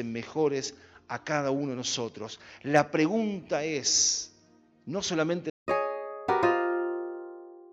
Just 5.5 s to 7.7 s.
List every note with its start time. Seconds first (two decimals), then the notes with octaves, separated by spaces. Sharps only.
5.68 G#4 C#5 D#5
6.28 B3 F#4 G4 A#4
6.43 F4 C5 D#5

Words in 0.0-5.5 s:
mejores a cada uno de nosotros. La pregunta es, no solamente